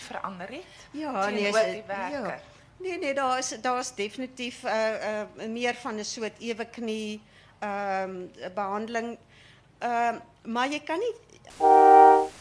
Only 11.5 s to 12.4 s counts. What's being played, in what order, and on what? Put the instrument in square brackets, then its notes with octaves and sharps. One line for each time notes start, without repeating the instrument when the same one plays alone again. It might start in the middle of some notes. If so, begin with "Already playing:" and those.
[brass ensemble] D#4 G4 A#4 F#5 G5